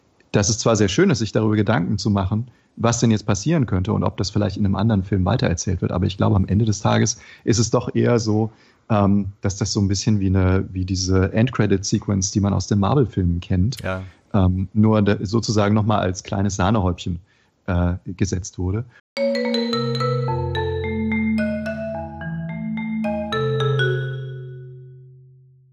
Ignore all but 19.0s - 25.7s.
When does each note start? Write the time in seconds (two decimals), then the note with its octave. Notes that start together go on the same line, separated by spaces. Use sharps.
19.17 A#3 C#5
19.35 B4
19.45 A#3
19.54 A#4
19.73 C3 A#4
19.95 A#4
20.00 C3 B4
20.28 F2
20.55 F2 A4
20.84 A3
21.12 A3
21.38 D3 D#5
21.66 D3 E5
21.95 E2
22.21 E3
22.49 A3
22.77 A3
23.04 E2 D#5
23.32 C3 A4
23.60 C3 G#4
23.79 F#4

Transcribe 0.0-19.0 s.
dass es zwar sehr schön ist, sich darüber Gedanken zu machen, was denn jetzt passieren könnte und ob das vielleicht in einem anderen Film weitererzählt wird, aber ich glaube, am Ende des Tages ist es doch eher so, ähm, dass das so ein bisschen wie eine, wie diese Endcredit-Sequence, die man aus den Marvel-Filmen kennt, ja. ähm, nur sozusagen nochmal als kleines Sahnehäubchen äh, gesetzt wurde,